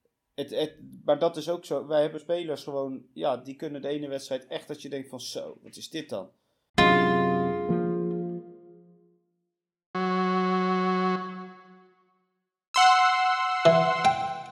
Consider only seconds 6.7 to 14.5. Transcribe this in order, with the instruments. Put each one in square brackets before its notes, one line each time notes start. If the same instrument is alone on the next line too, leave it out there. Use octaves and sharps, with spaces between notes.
[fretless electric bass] F#2 C3 F#3 [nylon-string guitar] G#3 [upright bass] D4 [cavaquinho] F4
[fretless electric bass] F3 A#3
[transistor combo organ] F#3
[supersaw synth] F#5 C6 E6
[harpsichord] E3
G5